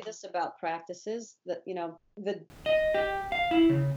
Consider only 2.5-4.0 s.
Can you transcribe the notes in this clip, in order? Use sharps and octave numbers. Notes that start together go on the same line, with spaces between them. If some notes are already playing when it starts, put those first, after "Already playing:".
D#5
G4
F5
E4
C#3